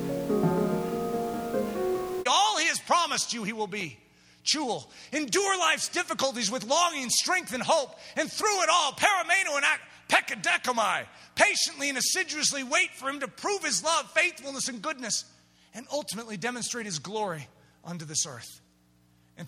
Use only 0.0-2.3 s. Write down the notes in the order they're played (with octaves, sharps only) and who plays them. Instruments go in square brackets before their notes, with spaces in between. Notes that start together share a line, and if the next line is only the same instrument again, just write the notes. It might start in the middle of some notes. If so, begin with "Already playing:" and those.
Already playing: [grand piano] C#3 F3 [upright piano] A#3
[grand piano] C#5
[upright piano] G#3 [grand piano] F#4
[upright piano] F3
[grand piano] C#5
[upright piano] G#3
[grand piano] A#3
A#3
A#3
A#3
[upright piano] G#3 [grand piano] C5
[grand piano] F#4
F#4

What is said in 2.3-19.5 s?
all he has promised you he will be. Chul, endure life's difficulties with longing, strength, and hope, and through it all, parameno and pekadekamai, patiently and assiduously wait for him to prove his love, faithfulness, and goodness, and ultimately demonstrate his glory unto this earth. and